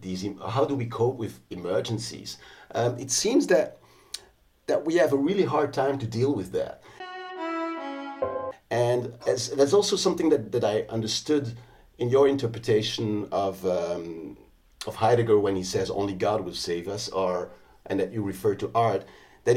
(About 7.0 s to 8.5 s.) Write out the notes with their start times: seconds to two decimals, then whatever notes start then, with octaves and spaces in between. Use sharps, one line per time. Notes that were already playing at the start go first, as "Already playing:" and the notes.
Already playing: F#4
7.38 E4
7.80 C#4
8.22 C5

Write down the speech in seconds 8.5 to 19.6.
And as, that's also something that, that I understood in your interpretation of, um, of Heidegger when he says only God will save us, or, and that you refer to art, that